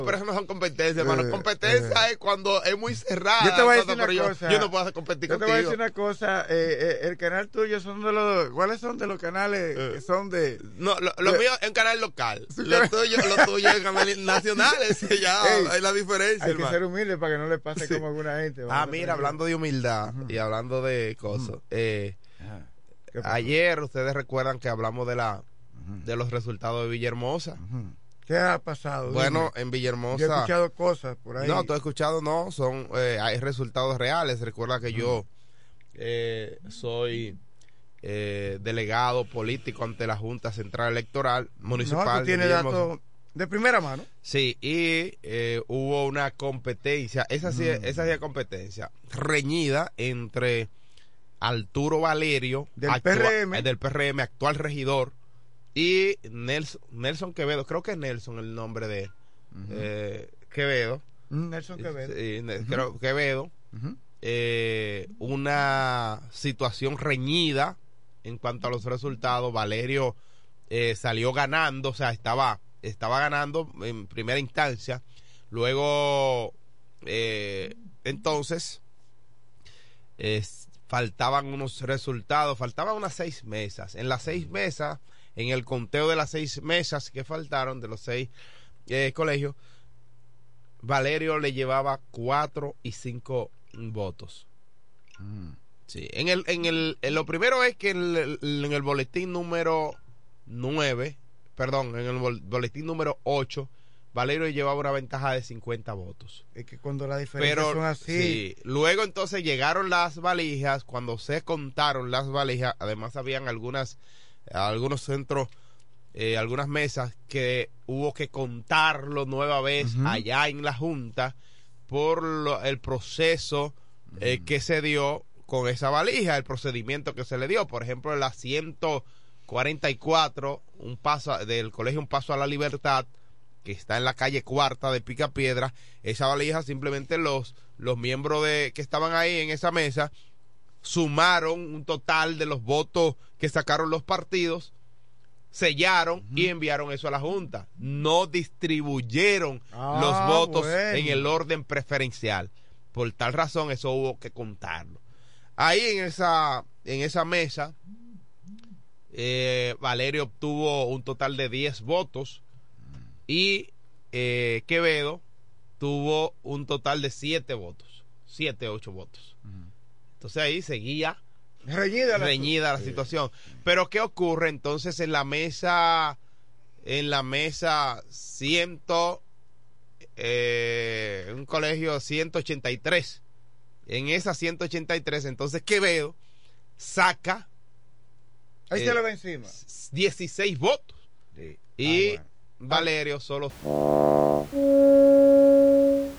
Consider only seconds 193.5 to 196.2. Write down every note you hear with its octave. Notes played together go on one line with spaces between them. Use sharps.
D2
C#4